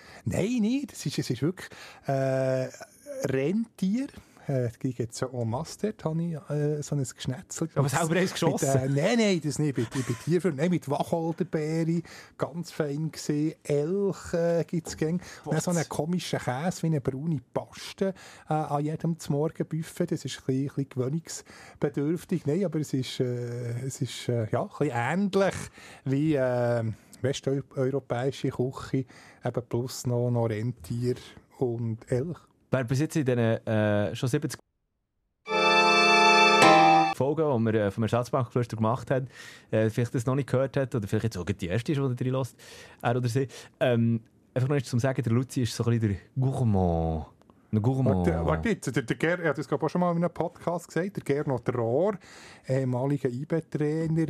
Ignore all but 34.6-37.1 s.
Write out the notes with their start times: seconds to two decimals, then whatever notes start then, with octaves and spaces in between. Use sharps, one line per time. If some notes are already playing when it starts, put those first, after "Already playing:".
35.49 F3 G#3 A4 A5 D6
36.62 E3 D#4 F4 G5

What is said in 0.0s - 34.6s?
Nein, nicht. Es ist, es ist wirklich äh, Rentier. Äh, die gibt es ja en masse dort, habe ich äh, so ein Geschnetzel. Aber selber eins geschossen? Mit, äh, nein, nein, das nicht. Ich bin, Tierführer. Nein, mit Wacholderbeere, ganz fein gesehen. Elch äh, gibt es gäng. Und dann so einen komischen Käse, wie eine braune Paste äh, an jedem Morgenbuffet. Das ist ein bisschen, ein bisschen gewöhnungsbedürftig. Nein, aber es ist, äh, es ist äh, ja, ein bisschen ähnlich wie... Äh, westeuropäische Küche, eben plus noch, noch Rentier und Elch. Wer bis jetzt in den äh, schon 70